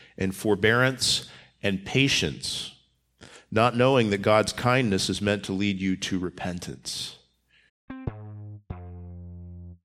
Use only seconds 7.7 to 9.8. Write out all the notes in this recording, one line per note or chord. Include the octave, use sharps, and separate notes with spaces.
C4
G#2
F2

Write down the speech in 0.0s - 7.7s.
and forbearance and patience? not knowing that God's kindness is meant to lead you to repentance.